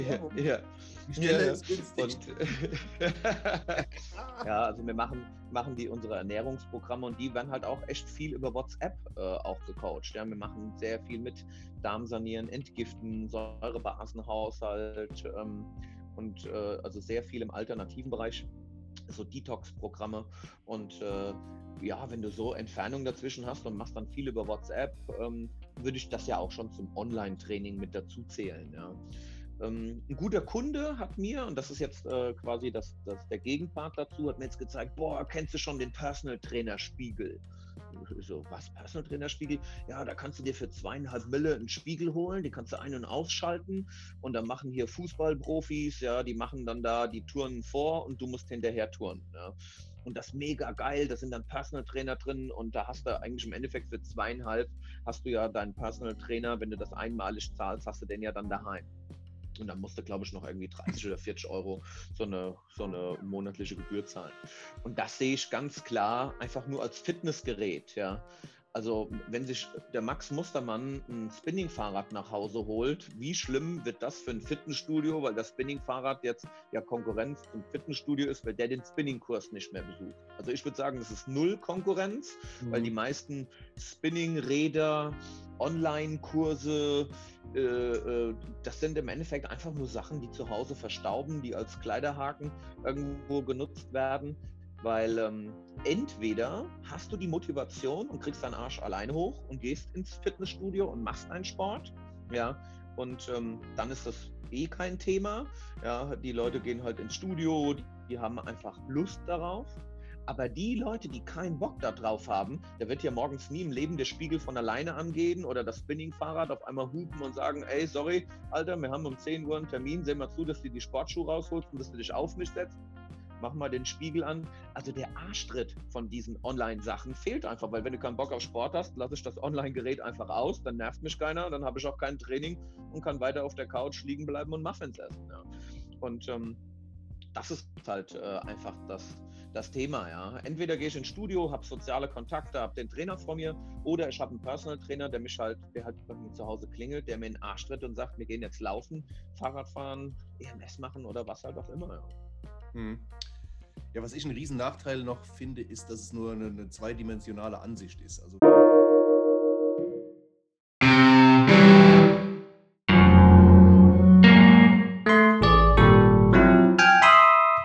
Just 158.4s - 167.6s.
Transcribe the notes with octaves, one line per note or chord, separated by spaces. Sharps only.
D#4 F4 A#4 C#5
C3
E3 F#3 G3
F1 F#2 F3
F#3
G#2 A#3
A3 C6
A1 G#4 D5
G#1 A#2 G3 A4 C#6
F3 F#3 C4 E4
G5 G#5 F6
E5 B5 C6 D#6 E6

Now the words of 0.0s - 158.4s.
Werbung. Ja, ja. ja. Und, ja, also wir machen, machen die unsere Ernährungsprogramme und die werden halt auch echt viel über WhatsApp äh, auch gecoacht. Ja, wir machen sehr viel mit Darmsanieren, Entgiften, Säurebasenhaushalt ähm, und äh, also sehr viel im alternativen Bereich so Detox-Programme. Und äh, ja, wenn du so Entfernung dazwischen hast und machst dann viel über WhatsApp, ähm, würde ich das ja auch schon zum Online-Training mit dazu zählen. Ja. Ähm, ein guter Kunde hat mir, und das ist jetzt äh, quasi das, das, der Gegenpart dazu, hat mir jetzt gezeigt, boah, kennst du schon den Personal Trainer Spiegel? So, was, Personal Trainer Spiegel? Ja, da kannst du dir für zweieinhalb Mille einen Spiegel holen, die kannst du ein- und ausschalten und dann machen hier Fußballprofis, ja, die machen dann da die Touren vor und du musst hinterher touren. Ja. Und das mega geil, da sind dann Personal Trainer drin und da hast du eigentlich im Endeffekt für zweieinhalb hast du ja deinen Personal Trainer, wenn du das einmalig zahlst, hast du den ja dann daheim. Und dann musste, glaube ich, noch irgendwie 30 oder 40 Euro so eine, so eine monatliche Gebühr zahlen. Und das sehe ich ganz klar einfach nur als Fitnessgerät. Ja. Also wenn sich der Max Mustermann ein Spinning-Fahrrad nach Hause holt, wie schlimm wird das für ein Fitnessstudio, weil das Spinning-Fahrrad jetzt ja Konkurrenz zum Fitnessstudio ist, weil der den Spinning-Kurs nicht mehr besucht. Also ich würde sagen, es ist null Konkurrenz, mhm. weil die meisten Spinning-Räder, Online-Kurse, äh, äh, das sind im Endeffekt einfach nur Sachen, die zu Hause verstauben, die als Kleiderhaken irgendwo genutzt werden. Weil ähm, entweder hast du die Motivation und kriegst deinen Arsch alleine hoch und gehst ins Fitnessstudio und machst einen Sport, ja, und ähm, dann ist das eh kein Thema. Ja, die Leute gehen halt ins Studio, die, die haben einfach Lust darauf. Aber die Leute, die keinen Bock darauf haben, da wird ja morgens nie im Leben der Spiegel von alleine angehen oder das Spinning-Fahrrad auf einmal hupen und sagen, ey, sorry, Alter, wir haben um 10 Uhr einen Termin, seh mal zu, dass du die Sportschuhe rausholst und dass du dich auf mich setzt mach mal den Spiegel an. Also der Arschtritt von diesen Online-Sachen fehlt einfach, weil wenn du keinen Bock auf Sport hast, lasse ich das Online-Gerät einfach aus, dann nervt mich keiner, dann habe ich auch kein Training und kann weiter auf der Couch liegen bleiben und Muffins essen. Ja. Und ähm, das ist halt äh, einfach das, das Thema. Ja. Entweder gehe ich ins Studio, habe soziale Kontakte, habe den Trainer vor mir, oder ich habe einen Personal Trainer, der mich halt, der halt bei mir zu Hause klingelt, der mir in den Arsch tritt und sagt, wir gehen jetzt laufen, Fahrrad fahren, EMS machen oder was halt auch immer. Ja. Hm. Ja, was ich einen riesen Nachteil noch finde, ist, dass es nur eine, eine zweidimensionale Ansicht ist. Also